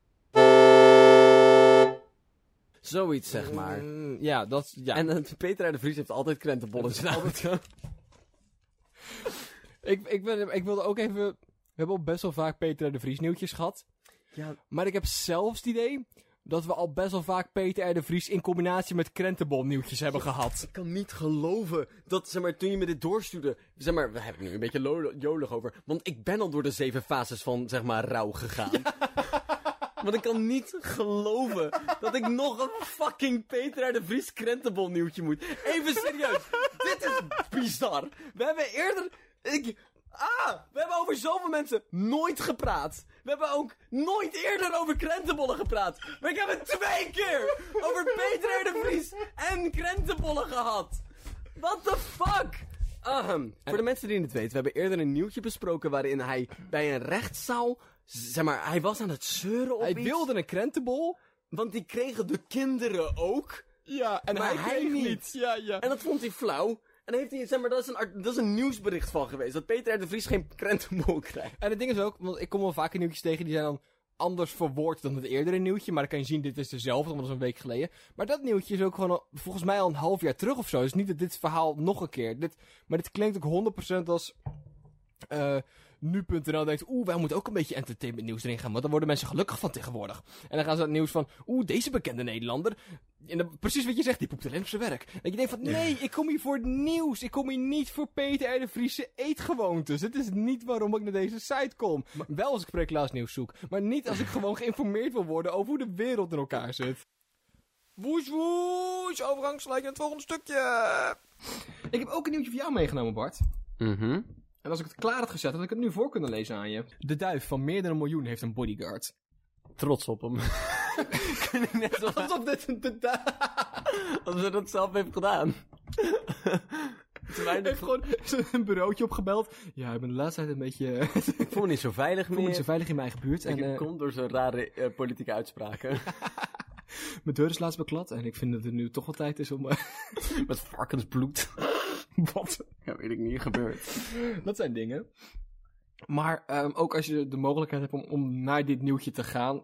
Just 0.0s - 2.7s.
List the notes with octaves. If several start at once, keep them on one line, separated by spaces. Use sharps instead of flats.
C3 A4